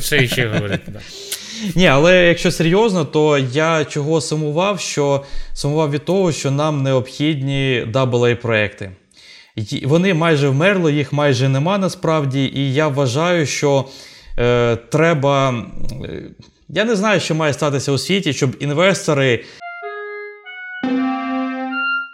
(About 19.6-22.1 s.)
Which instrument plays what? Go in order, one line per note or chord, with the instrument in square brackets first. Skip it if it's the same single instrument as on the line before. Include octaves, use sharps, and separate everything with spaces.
[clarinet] F5
G#4
F#5
[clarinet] E3 [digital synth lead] C4
[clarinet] A#3
F6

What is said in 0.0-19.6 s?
Що ще говорити? Ні, але якщо серйозно, то я чого сумував, що сумував від того, що нам необхідні AA проекти. Вони майже вмерли, їх майже нема насправді. І я вважаю, що е, треба. Я не знаю, що має статися у світі, щоб інвестори